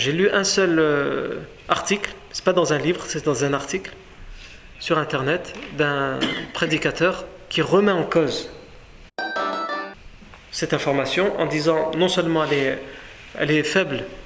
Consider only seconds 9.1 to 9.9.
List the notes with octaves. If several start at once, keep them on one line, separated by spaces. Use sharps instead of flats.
G5
G3 D4 E5
E5
G3 D4 D5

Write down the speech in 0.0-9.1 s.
J'ai lu un seul euh, article, c'est pas dans un livre, c'est dans un article sur internet d'un prédicateur qui remet en cause